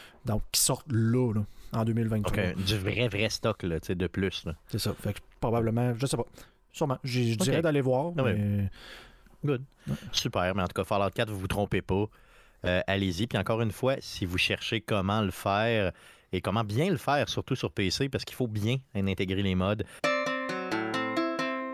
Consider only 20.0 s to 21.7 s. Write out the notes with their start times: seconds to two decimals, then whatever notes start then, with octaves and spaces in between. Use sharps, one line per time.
20.04 C4 D5
20.26 C4
20.49 F#3
20.71 A2
20.94 C4
21.17 E4
21.39 C4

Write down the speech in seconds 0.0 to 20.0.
donc, qui sortent là, là, en 2023. Donc, euh, du vrai, vrai stock là, tu sais, de plus. C'est ça. Fait que probablement, je sais pas. Sûrement. Je dirais d'aller voir, Ah mais Good. Super. Mais en tout cas, Fallout 4, vous vous trompez pas. Euh, Allez-y. Puis encore une fois, si vous cherchez comment le faire et comment bien le faire, surtout sur PC, parce qu'il faut bien intégrer les modes,